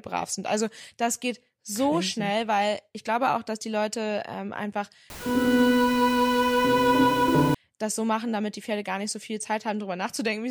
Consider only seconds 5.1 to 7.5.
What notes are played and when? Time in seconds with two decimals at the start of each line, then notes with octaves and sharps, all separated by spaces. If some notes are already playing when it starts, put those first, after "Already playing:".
5.25 B3 B4
5.35 C4
5.45 B3
6.64 C3 C4
6.94 D4
6.99 C3 C4
7.28 E4
7.34 D3 D4